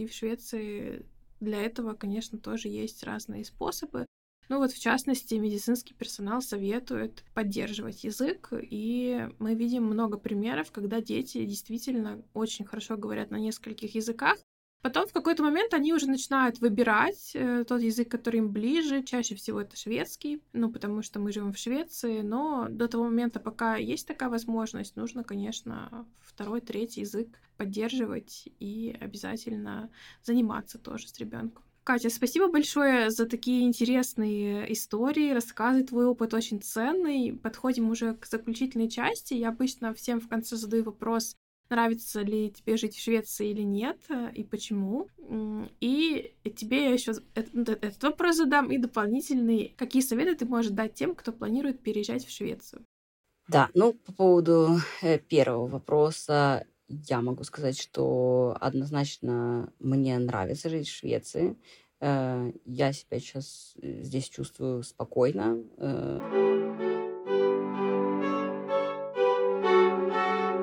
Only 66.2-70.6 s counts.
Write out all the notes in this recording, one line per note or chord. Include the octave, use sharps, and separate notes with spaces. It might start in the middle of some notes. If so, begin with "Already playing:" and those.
Already playing: E3 A3 C#4
G4 B4
F#4 A4
D3 G3 B3 D4 G4 B4
G4 B4
A4 C#5
A4 C#5
G3 C#4 G4 B4
F#4 A4
F#4 A4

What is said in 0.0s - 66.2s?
и в Швеции для этого, конечно, тоже есть разные способы. Ну вот, в частности, медицинский персонал советует поддерживать язык, и мы видим много примеров, когда дети действительно очень хорошо говорят на нескольких языках, Потом в какой-то момент они уже начинают выбирать э, тот язык, который им ближе. Чаще всего это шведский, ну, потому что мы живем в Швеции. Но до того момента, пока есть такая возможность, нужно, конечно, второй, третий язык поддерживать и обязательно заниматься тоже с ребенком. Катя, спасибо большое за такие интересные истории, рассказы. Твой опыт очень ценный. Подходим уже к заключительной части. Я обычно всем в конце задаю вопрос, нравится ли тебе жить в Швеции или нет, э, и почему. И тебе я еще этот, этот вопрос задам, и дополнительный. Какие советы ты можешь дать тем, кто планирует переезжать в Швецию? Да, ну, по поводу э, первого вопроса, я могу сказать, что однозначно мне нравится жить в Швеции. Э, я себя сейчас здесь чувствую спокойно